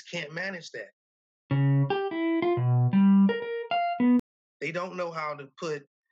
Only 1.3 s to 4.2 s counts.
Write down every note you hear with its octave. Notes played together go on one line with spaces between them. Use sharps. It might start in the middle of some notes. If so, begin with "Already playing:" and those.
C#3
G4
E4
F4
B2
G3
A#4
A#4
F5
B3